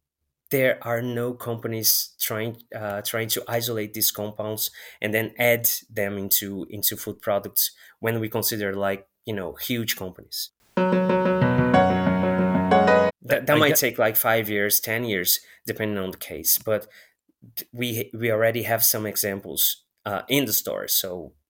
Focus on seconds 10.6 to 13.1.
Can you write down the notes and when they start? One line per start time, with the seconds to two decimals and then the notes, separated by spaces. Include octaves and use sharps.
10.77 F#3
10.92 F#3
11.09 F#3
11.25 F#3
11.41 B2
11.58 B2
11.74 F#2 C#5 F#5
11.90 F#3
12.07 F#2
12.23 F#3
12.39 F#3
12.55 F#2
12.71 G#3 C#5 F#5
12.87 G#3 B4 D#5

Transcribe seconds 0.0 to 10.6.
there are no companies trying uh, trying to isolate these compounds and then add them into into food products when we consider like you know huge companies.